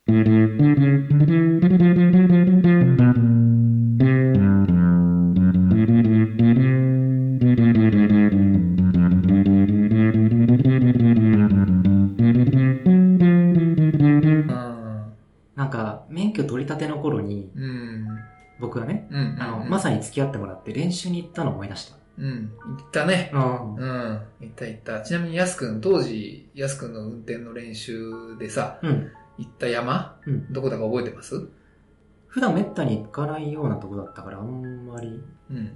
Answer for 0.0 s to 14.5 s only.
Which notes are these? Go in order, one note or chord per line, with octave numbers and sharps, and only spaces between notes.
A2
A2
D3
C#3
D3
D#3
E3
F3
F#3
F3
F3
F#3
F3
F#3
F3
C3
B2
A#2
C3
G2
F2
F#2
F#2
A2
A#2
A2
A#2
C3
B2
A#2
A2
G#2
G#2
G2
F2
F#2
F2
F#2
F#2
G2
G2
G#2
A2
A2
A#2
B2
C#3
C3
B2
B2
A#2
A2
G#2
G2
F#2
G2
A#2
B2
C#3
C3
F#3
F3
E3
D#3
D#3
D3
D#3